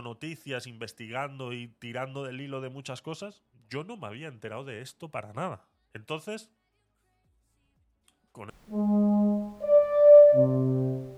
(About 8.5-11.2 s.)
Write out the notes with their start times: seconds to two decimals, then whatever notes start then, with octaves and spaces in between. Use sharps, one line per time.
8.70 G#3
9.62 D5
10.34 C3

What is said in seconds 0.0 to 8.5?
noticias, investigando y tirando del hilo de muchas cosas, yo no me había enterado de esto para nada. Entonces, con